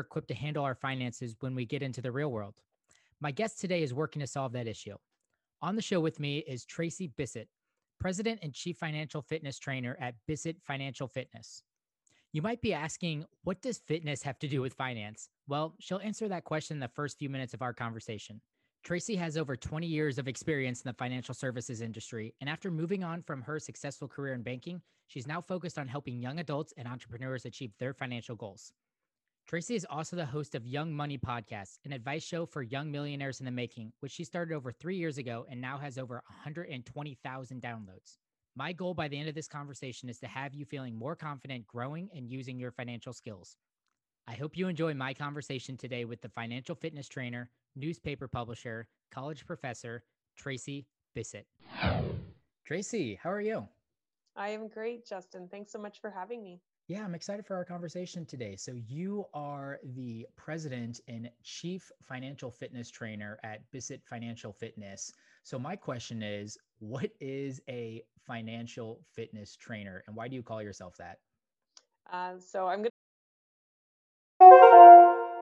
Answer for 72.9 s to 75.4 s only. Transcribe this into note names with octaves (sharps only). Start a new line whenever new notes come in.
F#4
C5
A#4
F4